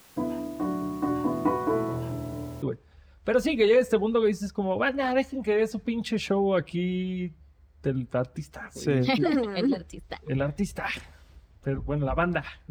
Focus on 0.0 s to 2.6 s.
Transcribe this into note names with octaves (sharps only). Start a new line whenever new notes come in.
D2 B3 E4
D3
F#3 D4 F#4
D2
E1 D4 F#4
E2 B3 E4
E3 F#4 B4
E1 E4 A4
E1
D2
D3